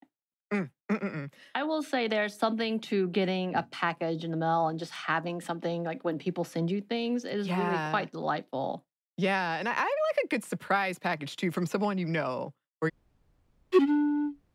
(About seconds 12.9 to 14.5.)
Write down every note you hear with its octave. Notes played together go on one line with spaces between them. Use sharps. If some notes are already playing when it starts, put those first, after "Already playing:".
F#4
C#4
D4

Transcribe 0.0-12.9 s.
Mm, mm, mm, mm. I will say there's something to getting a package in the mail and just having something like when people send you things it is Yeah. really quite delightful. Yeah, and I, I like a good surprise package too from someone you know, where